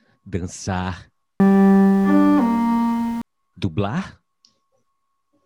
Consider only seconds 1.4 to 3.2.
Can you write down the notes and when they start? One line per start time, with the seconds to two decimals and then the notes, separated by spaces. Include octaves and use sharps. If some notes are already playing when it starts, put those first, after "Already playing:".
Already playing: G3
2.06 D4
2.40 A#3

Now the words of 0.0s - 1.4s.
dançar,